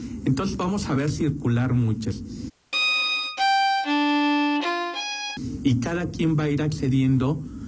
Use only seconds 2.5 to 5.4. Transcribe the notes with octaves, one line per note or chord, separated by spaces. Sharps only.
D#6
G5
D4
F4
G#5